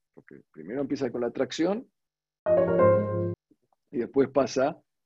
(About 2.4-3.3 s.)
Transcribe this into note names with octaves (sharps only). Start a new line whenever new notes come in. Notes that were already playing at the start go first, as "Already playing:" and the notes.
F3 D#5
C#5
F3 A#4
G#2 C5
G#2
F3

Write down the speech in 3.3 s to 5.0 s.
y después pasa,